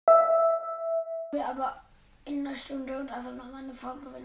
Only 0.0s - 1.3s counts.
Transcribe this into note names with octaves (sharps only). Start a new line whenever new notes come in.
E5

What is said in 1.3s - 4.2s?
wir aber in einer Stunde und also nochmal eine Folge, wenn